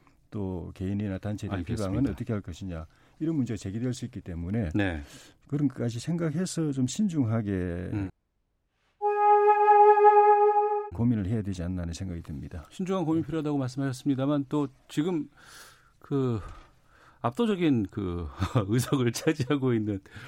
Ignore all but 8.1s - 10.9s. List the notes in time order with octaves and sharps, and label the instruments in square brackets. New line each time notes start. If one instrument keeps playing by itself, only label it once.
[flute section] G#4 G#5